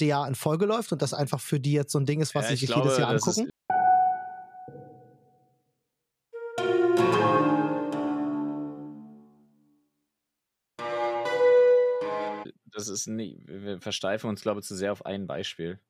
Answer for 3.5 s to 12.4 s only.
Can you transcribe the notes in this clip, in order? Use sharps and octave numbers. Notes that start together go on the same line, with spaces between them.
F#5
A#4
F4 F#4
A2 F3 F#3
D#3 G#4 C5
D4
D2
A#2
B4
G#2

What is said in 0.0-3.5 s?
Jahr in Folge läuft und das einfach für die jetzt so ein Ding ist, was Ja, sie ich sich glaube, jedes Jahr das angucken?